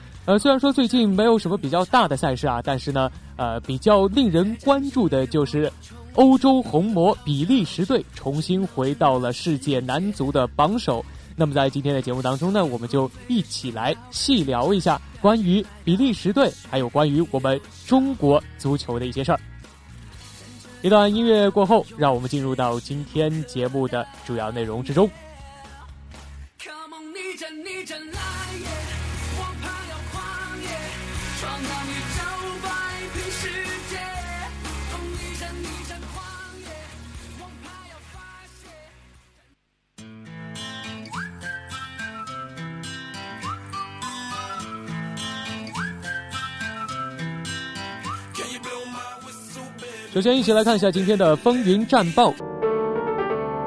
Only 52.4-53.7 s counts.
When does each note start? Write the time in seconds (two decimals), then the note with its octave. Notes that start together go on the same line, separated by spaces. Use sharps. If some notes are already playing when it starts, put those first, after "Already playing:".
Already playing: D#2 D3 F#3 A#3 D4
52.62 A3 A4
52.96 A#4
53.07 A4
53.18 G4
53.28 D2 C3 G3 A3 D4 A4